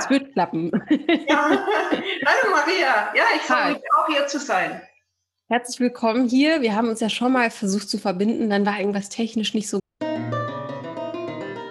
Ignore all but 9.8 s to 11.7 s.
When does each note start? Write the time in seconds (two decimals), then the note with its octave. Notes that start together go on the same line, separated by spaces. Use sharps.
10.01 D#4
10.16 A#2
10.32 D5
10.48 C#3
10.69 C#3
10.84 E3
10.97 D#4
11.14 F4
11.28 D#3
11.41 G3
11.56 A#4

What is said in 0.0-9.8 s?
es wird klappen. Ja. Hallo Maria, ja, ich freue mich auch hier zu sein. Herzlich willkommen hier. Wir haben uns ja schon mal versucht zu verbinden, dann war irgendwas technisch nicht so